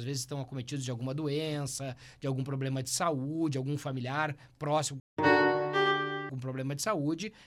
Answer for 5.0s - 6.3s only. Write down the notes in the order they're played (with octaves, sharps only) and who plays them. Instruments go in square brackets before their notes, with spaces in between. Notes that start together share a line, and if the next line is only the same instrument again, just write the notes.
[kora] D#3
[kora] D3 [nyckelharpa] F#4
[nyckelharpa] G4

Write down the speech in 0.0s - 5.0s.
Às vezes estão acometidos de alguma doença, de algum problema de saúde, algum familiar próximo